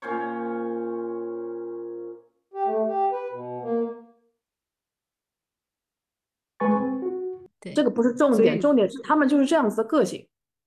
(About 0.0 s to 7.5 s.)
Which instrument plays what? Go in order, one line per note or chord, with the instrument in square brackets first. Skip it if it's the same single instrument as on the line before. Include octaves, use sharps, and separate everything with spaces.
[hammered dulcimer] A#2 C#4 C5 C#5
[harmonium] G4
A3
G4
B4
B2
A#3
[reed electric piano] G#3 B4 G#5 C#6 A6
C4
F#4